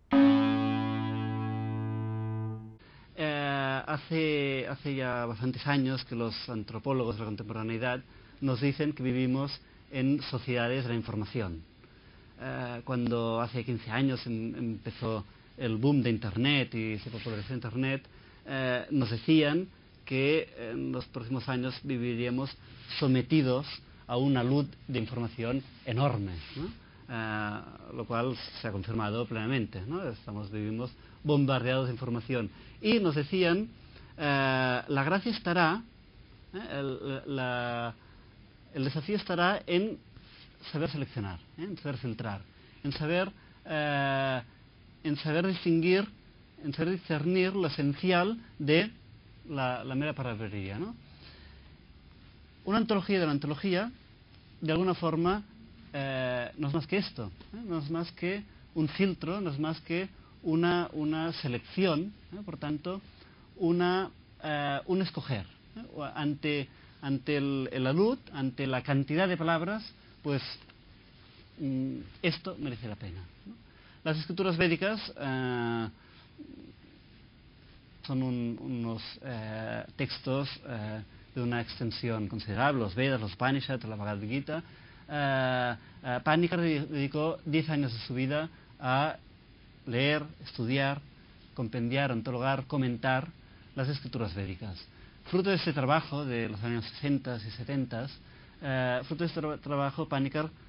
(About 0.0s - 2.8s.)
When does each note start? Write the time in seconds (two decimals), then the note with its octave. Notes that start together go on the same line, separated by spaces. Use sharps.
0.13 A2 C#4